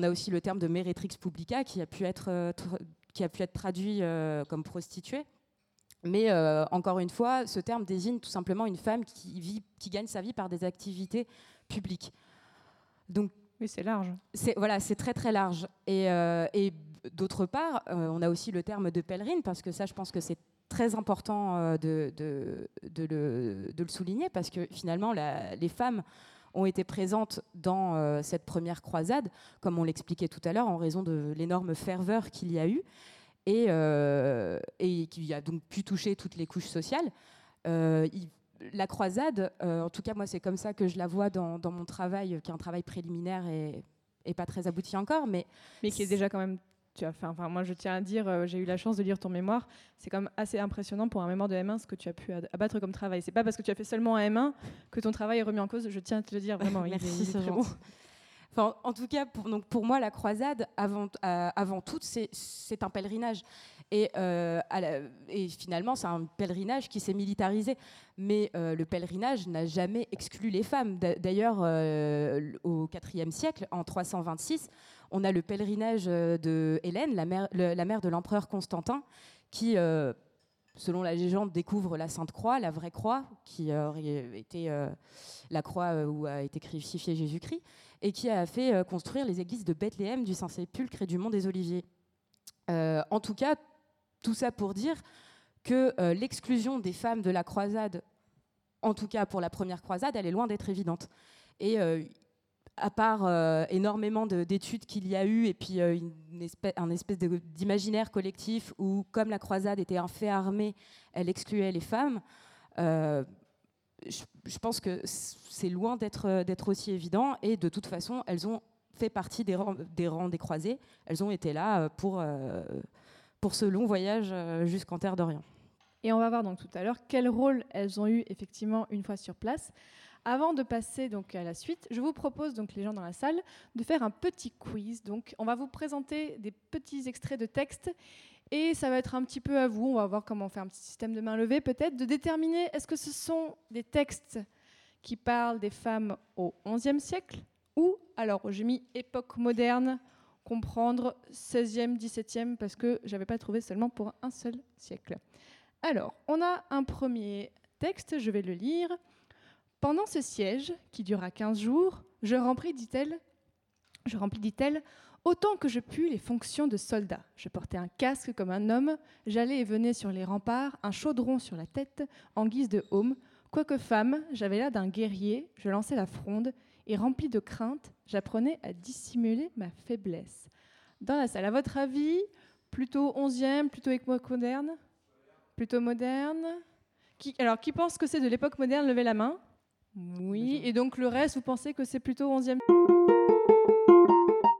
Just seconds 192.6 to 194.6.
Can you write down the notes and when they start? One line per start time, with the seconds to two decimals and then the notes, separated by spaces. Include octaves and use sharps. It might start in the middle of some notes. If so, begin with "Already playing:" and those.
Already playing: A#4
192.69 F4
192.89 F4
193.08 A#4
193.29 A4
193.49 A4
193.68 A4
193.88 F4
194.08 F4 A#5
194.28 A4
194.44 A#5